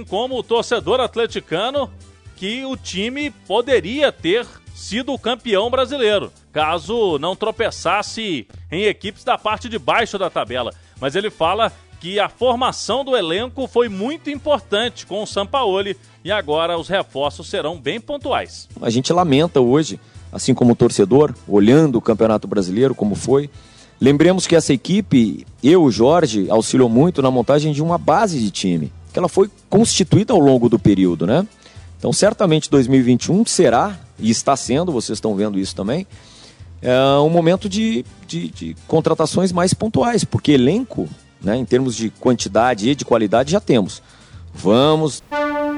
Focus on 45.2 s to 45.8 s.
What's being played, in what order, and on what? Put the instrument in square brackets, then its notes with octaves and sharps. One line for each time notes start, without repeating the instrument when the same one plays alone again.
[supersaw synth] D4